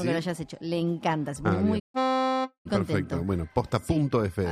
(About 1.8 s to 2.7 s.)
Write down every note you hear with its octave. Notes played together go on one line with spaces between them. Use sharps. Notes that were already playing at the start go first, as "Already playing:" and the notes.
C4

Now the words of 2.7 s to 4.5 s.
bien, contento. perfecto. Bueno, posta.fm.